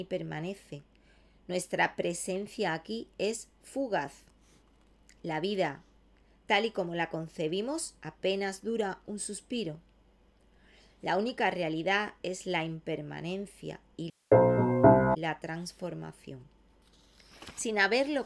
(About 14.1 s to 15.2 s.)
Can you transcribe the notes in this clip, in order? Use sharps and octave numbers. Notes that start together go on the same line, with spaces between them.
B1 C5
B2
C2